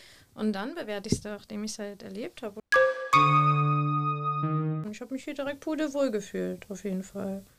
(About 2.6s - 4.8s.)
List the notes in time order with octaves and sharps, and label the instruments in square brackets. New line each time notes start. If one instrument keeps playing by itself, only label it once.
[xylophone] C5 D6 G#6
[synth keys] D3 D#6 [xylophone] C#6 C#7
[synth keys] D#3